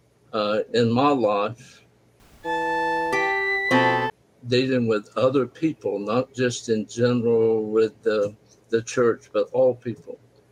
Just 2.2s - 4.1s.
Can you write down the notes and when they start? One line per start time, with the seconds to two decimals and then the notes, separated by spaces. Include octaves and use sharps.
2.45 E3 A5
3.12 G4 B6
3.71 B2 F3 C4 A4